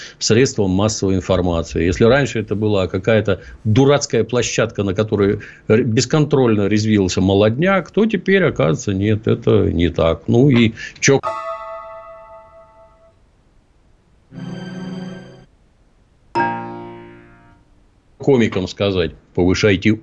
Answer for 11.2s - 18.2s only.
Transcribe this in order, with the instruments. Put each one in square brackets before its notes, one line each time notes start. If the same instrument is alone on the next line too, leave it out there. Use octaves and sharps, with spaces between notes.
[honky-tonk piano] E5 A5 C#6 D#6
[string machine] C3 E3 F#3 G6
[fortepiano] A#2 F3 [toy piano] D4 A#5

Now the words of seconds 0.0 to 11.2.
средства массовой информации. Если раньше это была какая-то дурацкая площадка, на которой бесконтрольно резвился молодняк, то теперь, оказывается, нет, это не так. Ну и что